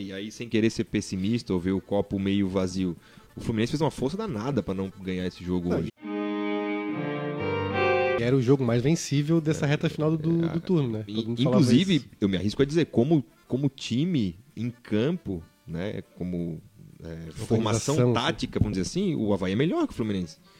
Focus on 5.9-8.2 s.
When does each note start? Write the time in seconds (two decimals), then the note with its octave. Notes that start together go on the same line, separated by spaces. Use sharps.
6.00 G#3 D#4
6.91 D3 F3
7.38 G2 A#4
7.73 F#4 G4 C5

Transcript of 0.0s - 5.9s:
E aí, sem querer ser pessimista ou ver o copo meio vazio, o Fluminense fez uma força danada pra não ganhar esse jogo Não, hoje.